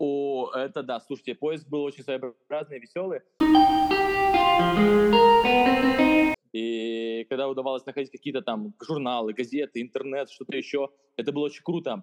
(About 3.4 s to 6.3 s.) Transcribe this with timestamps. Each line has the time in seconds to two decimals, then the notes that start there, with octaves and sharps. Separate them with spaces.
3.41 D#4
3.55 G5
3.91 G4
4.34 F4
4.59 F3
4.77 G#3
5.13 A#4
5.45 B3
5.66 C4
5.83 C4
5.99 D#4